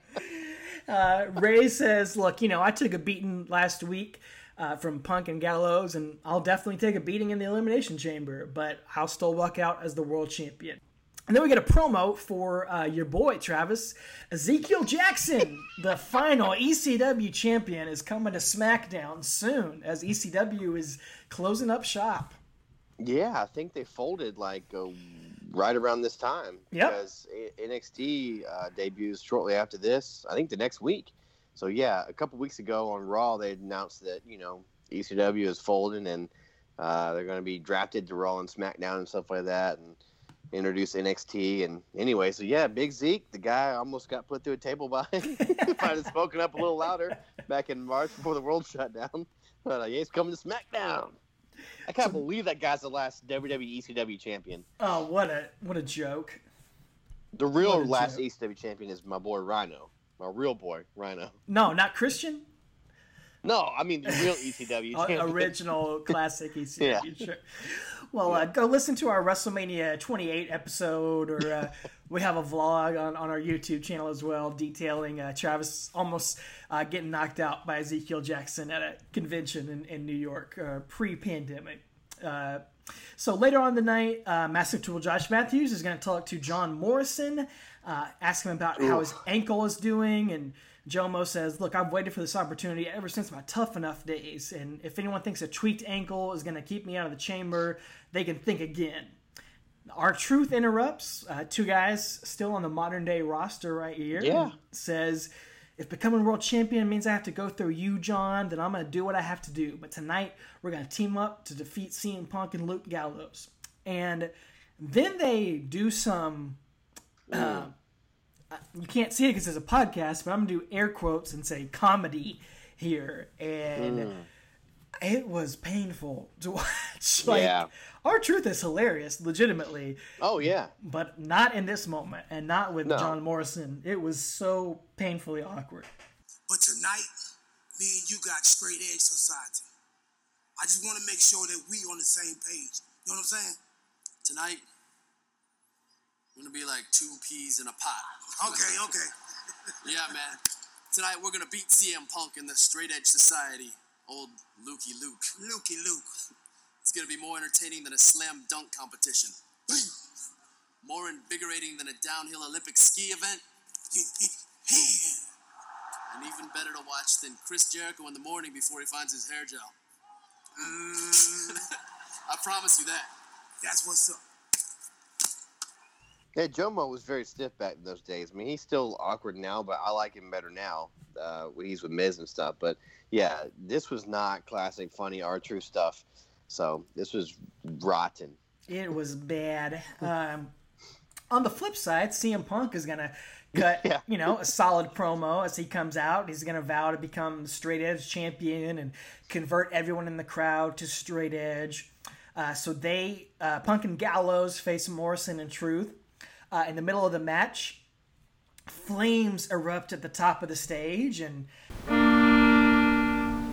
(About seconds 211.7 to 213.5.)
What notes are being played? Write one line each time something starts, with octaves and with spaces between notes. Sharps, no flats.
A#3 D4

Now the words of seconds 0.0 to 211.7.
uh, Rey says, "Look, you know, I took a beating last week." Uh, from Punk and Gallows, and I'll definitely take a beating in the Elimination Chamber, but I'll still walk out as the world champion. And then we get a promo for uh, your boy, Travis. Ezekiel Jackson, the final ECW champion, is coming to SmackDown soon as ECW is closing up shop. Yeah, I think they folded like uh, right around this time. Yep. Because NXT uh, debuts shortly after this. I think the next week. So yeah, a couple weeks ago on Raw, they announced that you know ECW is folding and uh, they're going to be drafted to Raw and SmackDown and stuff like that, and introduce NXT. And anyway, so yeah, Big Zeke, the guy almost got put through a table by. if I'd have spoken up a little louder back in March before the world shut down, but uh, yeah, he's coming to SmackDown. I can't believe that guy's the last WWE ECW champion. Oh, what a what a joke! The real last joke. ECW champion is my boy Rhino. My real boy, Rhino. No, not Christian. No, I mean the real ECW original classic ECW. Yeah. Sure. Well, uh, go listen to our WrestleMania 28 episode, or uh, we have a vlog on, on our YouTube channel as well, detailing uh, Travis almost uh, getting knocked out by Ezekiel Jackson at a convention in, in New York uh, pre-pandemic. So later on the night, uh, Massive Tool Josh Matthews is going to talk to John Morrison, uh, ask him about how his ankle is doing, and Jomo says, "Look, I've waited for this opportunity ever since my tough enough days, and if anyone thinks a tweaked ankle is going to keep me out of the chamber, they can think again." R Truth interrupts. Uh, two guys still on the modern day roster right here. Yeah. Says, if becoming world champion means I have to go through you, John, then I'm going to do what I have to do. But tonight, we're going to team up to defeat CM Punk and Luke Gallows. And then they do some. Uh, you can't see it because it's a podcast, but I'm going to do air quotes and say comedy here. And it was painful to watch. like, Yeah. R Truth is hilarious, legitimately Oh yeah. but not in this moment and not with No. John Morrison. It was so painfully awkward. But tonight, me and you got straight edge society. I just want to make sure that we on the same page. You know what I'm saying? Tonight, we're gonna be like two peas in a pot. Okay, okay. Yeah, man. Tonight we're gonna beat CM Punk in the Straight Edge Society. Old Lukey Luke. Lukey Luke. It's gonna be more entertaining than a slam dunk competition. More invigorating than a downhill Olympic ski event. And even better to watch than Chris Jericho in the morning before he finds his hair gel. Mm. I promise you that. That's what's up. Yeah, Jomo was very stiff back in those days. I mean, he's still awkward now, but I like him better now. Uh, when he's with Miz and stuff. But yeah, this was not classic funny R Truth stuff. So this was rotten. It was bad. Um, on the flip side, CM Punk is gonna cut, Yeah. you know, a solid promo as he comes out. He's gonna vow to become straight edge champion and convert everyone in the crowd to straight edge. Uh, so they, uh, Punk and Gallows face Morrison and Truth. Uh, in the middle of the match, flames erupt at the top of the stage and